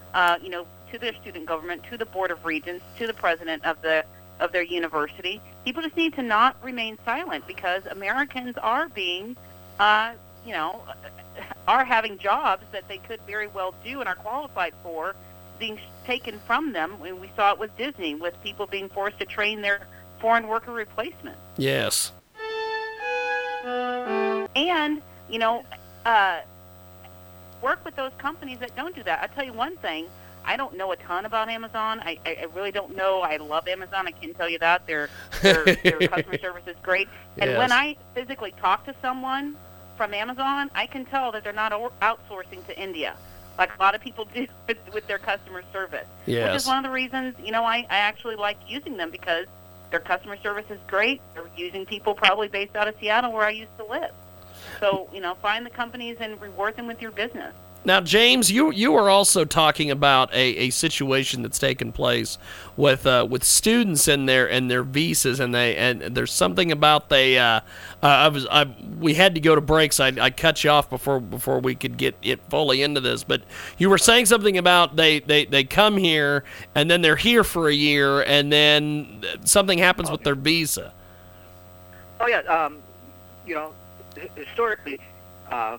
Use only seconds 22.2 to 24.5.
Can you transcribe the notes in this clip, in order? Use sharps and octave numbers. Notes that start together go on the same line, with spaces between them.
A4 A5
B4 G#5
B3
A3 G4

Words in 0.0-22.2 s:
uh, you know, to their student government, to the Board of Regents, to the president of the of their university. People just need to not remain silent because Americans are being, uh, you know, are having jobs that they could very well do and are qualified for being taken from them. And we saw it with Disney, with people being forced to train their foreign worker replacements Yes.